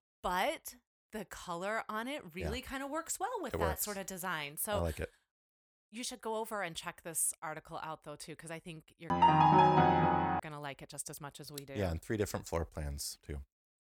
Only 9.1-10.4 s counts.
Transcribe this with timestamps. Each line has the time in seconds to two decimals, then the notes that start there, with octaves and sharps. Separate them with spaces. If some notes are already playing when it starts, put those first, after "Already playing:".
Already playing: F2 B5
9.22 A#5
9.28 D#3
9.40 G#5
9.52 F#3
9.58 G#5
9.77 F2 F#5
10.02 F2